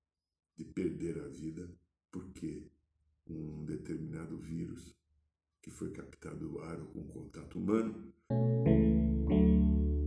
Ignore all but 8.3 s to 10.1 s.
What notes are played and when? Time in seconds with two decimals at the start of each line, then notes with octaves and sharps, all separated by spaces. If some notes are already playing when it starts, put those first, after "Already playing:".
Already playing: B2 A3 C#4
8.66 C#2 C#3 E3 A3
9.27 D2 D3 F#3 A3